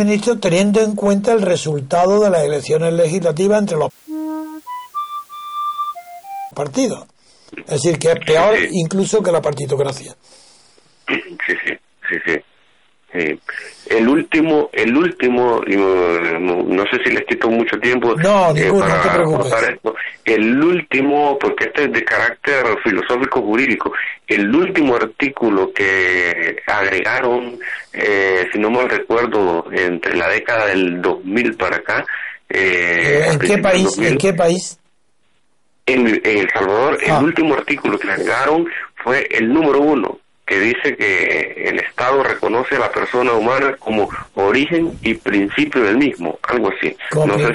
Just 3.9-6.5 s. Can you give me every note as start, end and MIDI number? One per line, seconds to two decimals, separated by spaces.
4.07 4.57 63
4.65 4.83 83
4.92 5.16 86
5.29 5.89 86
5.94 6.17 77
6.21 6.43 79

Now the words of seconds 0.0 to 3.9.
ministro teniendo en cuenta el resultado de las elecciones legislativas entre los